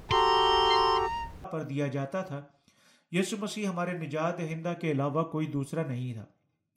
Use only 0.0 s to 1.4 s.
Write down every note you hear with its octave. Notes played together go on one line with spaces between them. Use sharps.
F#4 G4 A4 A#5 C6